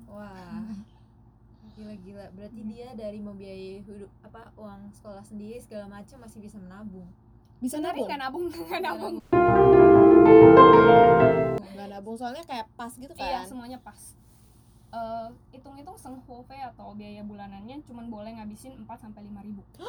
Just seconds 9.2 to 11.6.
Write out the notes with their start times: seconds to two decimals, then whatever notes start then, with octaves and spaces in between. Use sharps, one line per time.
9.32 C2 F4
9.48 C2
9.55 G4
9.64 C3
9.73 F4
9.79 A3 E4
9.94 C2 E4
10.11 A3 F4
10.25 E3 A4
10.41 C2 A#4
10.57 C3 C5
10.73 A3 A#4
10.88 E3 F5
11.04 A3 A#4
11.20 C3 E5